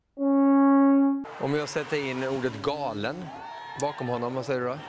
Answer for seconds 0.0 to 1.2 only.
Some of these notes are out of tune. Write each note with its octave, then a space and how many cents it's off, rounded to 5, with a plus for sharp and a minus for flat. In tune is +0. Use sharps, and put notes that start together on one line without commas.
C#4 -10